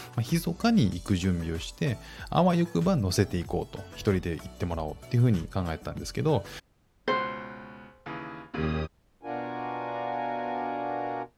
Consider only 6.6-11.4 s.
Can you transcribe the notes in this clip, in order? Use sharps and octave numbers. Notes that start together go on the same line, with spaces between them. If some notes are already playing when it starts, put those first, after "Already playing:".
C#2 B2 C5 F#5
D#2 C#3 E3
D#2 A#2 C#3 G4 D#6
B2 D4 F4 F#4 A#4 G#5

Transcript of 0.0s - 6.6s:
まあ、密かに行く準備をして、あわよくば乗せていこうと、一人で行ってもらおうっていうふうに考えたんですけど、